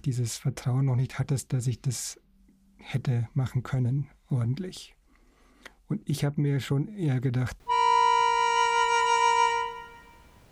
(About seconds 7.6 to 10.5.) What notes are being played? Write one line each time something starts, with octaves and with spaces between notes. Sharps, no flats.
A#4 B5